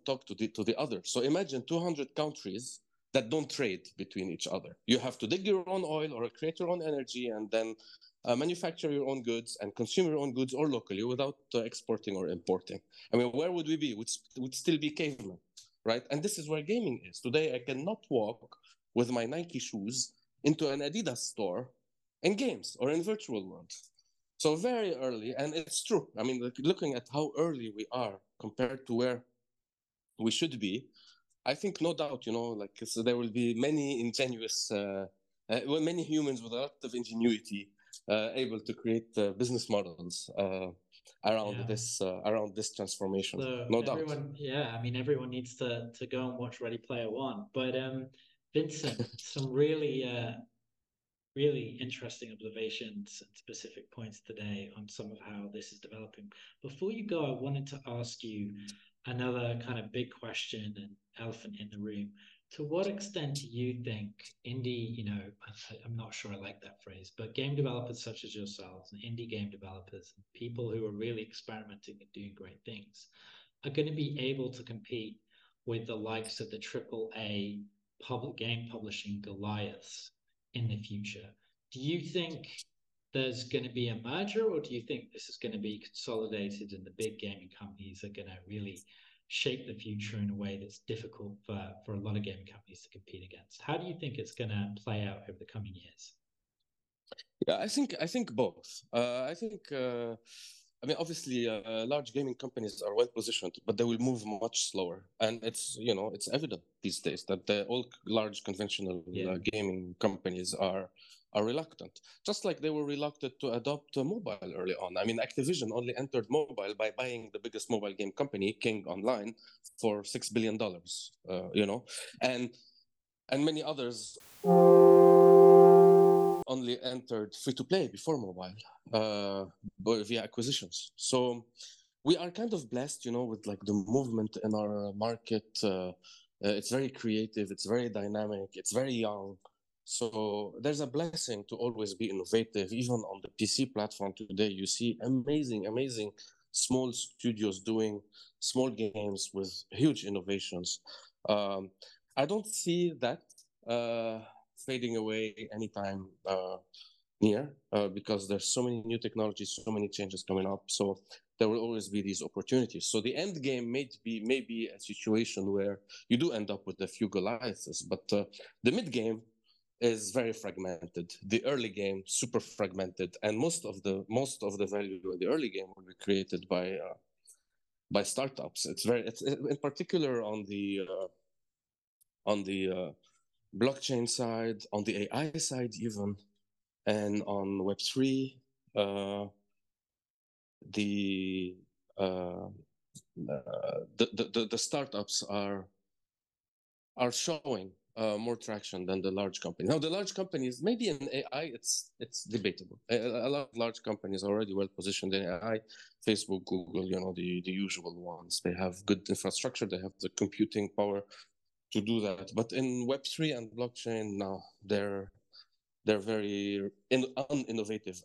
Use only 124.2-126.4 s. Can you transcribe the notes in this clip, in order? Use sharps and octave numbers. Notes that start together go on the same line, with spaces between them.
F3 G4